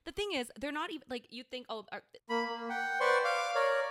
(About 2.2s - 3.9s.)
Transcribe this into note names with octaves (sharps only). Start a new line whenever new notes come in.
A#3 B5
A#3
F#5 G5
B4 C5 D5 C6 C#6
F5 D6
A#4 C#5 D5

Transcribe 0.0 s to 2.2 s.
The thing is, they're not even like you think. Oh, are,